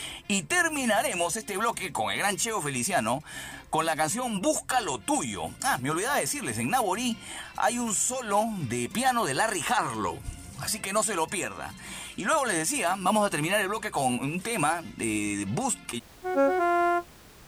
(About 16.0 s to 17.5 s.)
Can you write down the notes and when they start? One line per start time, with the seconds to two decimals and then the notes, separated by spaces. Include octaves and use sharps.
16.24 F#4
16.36 C#4
16.47 F#4
16.59 F4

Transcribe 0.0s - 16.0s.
Y terminaremos este bloque con el gran Cheo Feliciano con la canción Busca lo tuyo. Ah, me olvidaba decirles, en Naborí hay un solo de piano de Larry Harlow. Así que no se lo pierda. Y luego les decía, vamos a terminar el bloque con un tema de bus, que